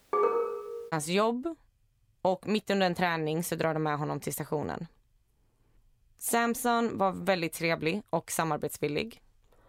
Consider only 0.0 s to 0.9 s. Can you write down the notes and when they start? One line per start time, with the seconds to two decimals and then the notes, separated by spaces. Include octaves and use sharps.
0.13 G#4
0.23 A#4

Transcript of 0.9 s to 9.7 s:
hans jobb och mitt under en träning så drar de med honom till stationen. Samson var väldigt trevlig och samarbetsvillig.